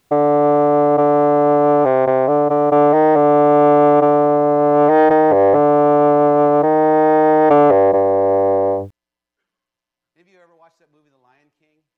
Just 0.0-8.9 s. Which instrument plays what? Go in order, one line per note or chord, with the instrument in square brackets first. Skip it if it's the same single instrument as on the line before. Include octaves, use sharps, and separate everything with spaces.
[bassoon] D3
D3
C3
C3
D3
D3
D3
D#3
D3
D3
D#3
D#3
G2
D3
D#3
D3
G2
G2